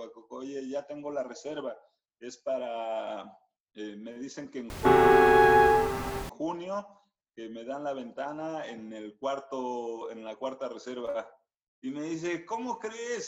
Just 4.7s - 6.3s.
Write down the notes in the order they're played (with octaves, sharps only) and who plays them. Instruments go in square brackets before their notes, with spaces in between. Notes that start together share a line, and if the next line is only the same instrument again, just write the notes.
[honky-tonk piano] E2 C3 [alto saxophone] F#4 [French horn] A4 [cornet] G#5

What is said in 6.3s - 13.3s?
junio, que me dan la ventana en el cuarto, en la cuarta reserva. Y me dice, ¿cómo crees?